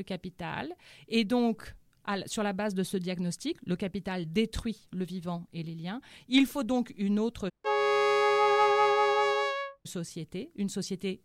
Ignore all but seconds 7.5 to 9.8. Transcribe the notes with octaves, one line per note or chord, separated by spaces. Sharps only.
G#4 C#5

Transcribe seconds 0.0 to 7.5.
capital et donc sur la base de ce diagnostic, le capital détruit le vivant et les liens. Il faut donc une autre